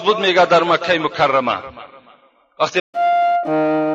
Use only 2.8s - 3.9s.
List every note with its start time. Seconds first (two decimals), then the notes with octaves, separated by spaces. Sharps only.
2.97 F5
3.47 D#3